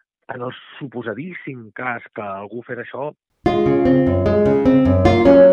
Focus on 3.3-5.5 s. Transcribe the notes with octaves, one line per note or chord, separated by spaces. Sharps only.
G#3 F4
C#3
C4
F#2
G#3
C#3
C4
F#2
A#3 F4
F#3 C#4